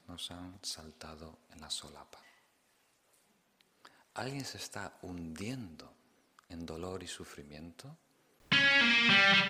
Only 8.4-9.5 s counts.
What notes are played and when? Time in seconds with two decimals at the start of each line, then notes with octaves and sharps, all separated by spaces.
8.53 C#4
8.81 A#3
9.10 G3
9.34 G3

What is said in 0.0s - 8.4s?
nos han saltado en la solapa. Alguien se está hundiendo en dolor y sufrimiento,